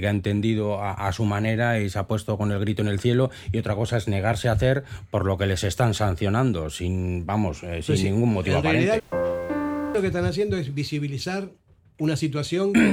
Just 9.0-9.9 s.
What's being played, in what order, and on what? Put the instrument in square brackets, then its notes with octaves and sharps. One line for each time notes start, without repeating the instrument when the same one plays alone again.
[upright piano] F2 [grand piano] C5
[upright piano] D4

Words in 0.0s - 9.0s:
que ha entendido a, a su manera y se ha puesto con el grito en el cielo, y otra cosa es negarse a hacer por lo que les están sancionando, sin, vamos, eh, sin Pues sí, ningún motivo En realidad aparente.